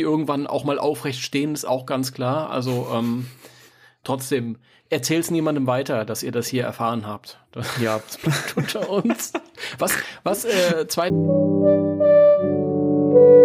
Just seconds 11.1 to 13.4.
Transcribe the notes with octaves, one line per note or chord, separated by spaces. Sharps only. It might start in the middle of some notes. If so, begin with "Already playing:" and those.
Already playing: G2 E3 G3
C#5
D5
D5
G2 D3 F#3
B4